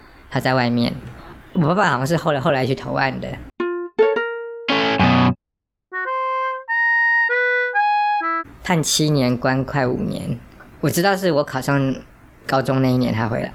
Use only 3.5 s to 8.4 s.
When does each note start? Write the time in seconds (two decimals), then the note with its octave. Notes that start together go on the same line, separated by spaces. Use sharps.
3.60 F4
3.99 A4 A#4 C#5
4.16 A#4
4.70 A3 C#4
4.99 F#2 B2 G#5
5.93 F#4
6.06 C5
6.69 A#5
7.30 B4
7.75 G#5
8.22 E4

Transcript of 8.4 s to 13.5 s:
判七年，关快五年。我知道是我考上高中那一年他回来。